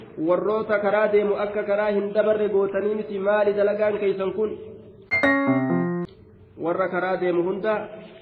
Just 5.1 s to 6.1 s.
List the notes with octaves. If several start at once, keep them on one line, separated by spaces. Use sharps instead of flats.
C7
C#4 A#6
C3
F3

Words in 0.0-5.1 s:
Warroota karaa deemu akka karaa hin dabarre gootanii miti maali dalagaan keeysan kun